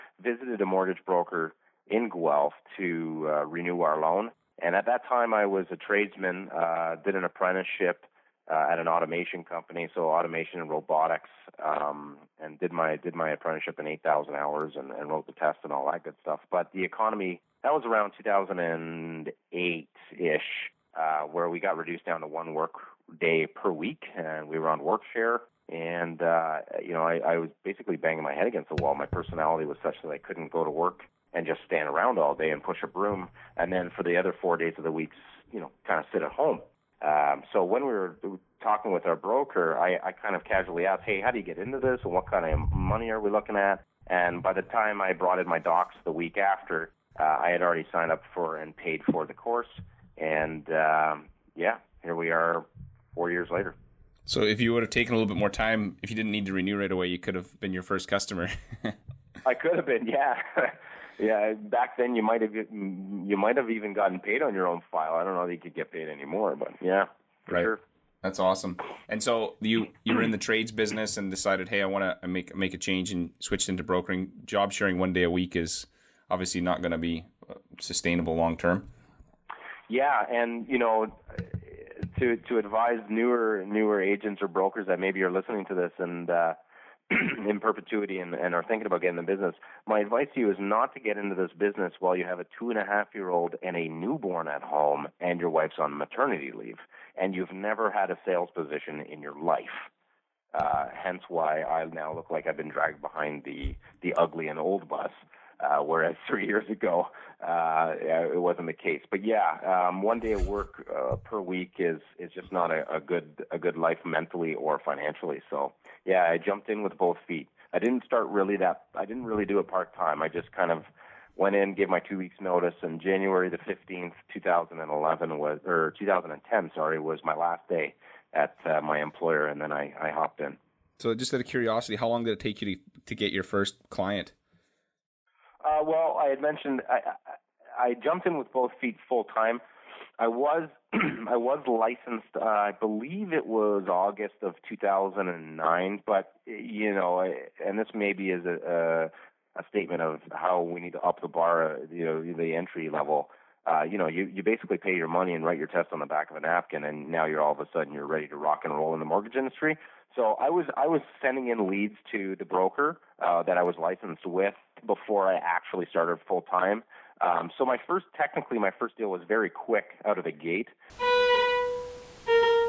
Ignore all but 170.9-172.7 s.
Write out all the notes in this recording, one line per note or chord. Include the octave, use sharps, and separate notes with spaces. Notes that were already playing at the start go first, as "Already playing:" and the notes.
B4
A#4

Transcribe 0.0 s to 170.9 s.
visited a mortgage broker in Guelph to uh, renew our loan. And at that time, I was a tradesman, uh, did an apprenticeship uh, at an automation company, so automation and robotics, um, and did my did my apprenticeship in 8,000 hours and, and wrote the test and all that good stuff. But the economy that was around 2008 ish, uh, where we got reduced down to one work day per week, and we were on work share. And uh, you know, I, I was basically banging my head against the wall. My personality was such that I couldn't go to work and just stand around all day and push a broom, and then for the other four days of the week, you know, kind of sit at home. Um, so when we were talking with our broker, I, I kind of casually asked, "Hey, how do you get into this, and what kind of money are we looking at?" And by the time I brought in my docs the week after, uh, I had already signed up for and paid for the course, and um, yeah, here we are four years later. So if you would have taken a little bit more time, if you didn't need to renew right away, you could have been your first customer. I could have been, yeah, yeah. Back then, you might have you might have even gotten paid on your own file. I don't know that you could get paid anymore, but yeah, right. Sure. That's awesome. And so you you were in the trades business and decided, hey, I want to make make a change and switched into brokering. Job sharing one day a week is obviously not going to be uh, sustainable long term. Yeah, and you know, to to advise newer newer agents or brokers that maybe are listening to this and uh, in perpetuity and, and are thinking about getting in the business, my advice to you is not to get into this business while you have a two and a half year old and a newborn at home and your wife's on maternity leave and you've never had a sales position in your life. Uh, hence why I now look like I've been dragged behind the the ugly and old bus uh, whereas three years ago uh, it wasn't the case. But yeah, um, one day of work uh, per week is is just not a, a good a good life mentally or financially. So yeah, I jumped in with both feet. I didn't start really that. I didn't really do it part time. I just kind of went in, gave my two weeks notice, and January the fifteenth, two thousand and eleven was or two thousand and ten, sorry, was my last day at uh, my employer, and then I I hopped in. So, just out of curiosity, how long did it take you to, to get your first client? Uh, well, I had mentioned I, I, jumped in with both feet full time. I was I was licensed. Uh, I believe it was August of 2009. But you know, I, and this maybe is a, a, a statement of how we need to up the bar. You know, the entry level. Uh, you know, you, you basically pay your money and write your test on the back of a napkin, and now you're all of a sudden you're ready to rock and roll in the mortgage industry. So I was I was sending in leads to the broker uh, that I was licensed with before I actually started full time. Um, so my first, technically, my first deal was very quick out of the gate,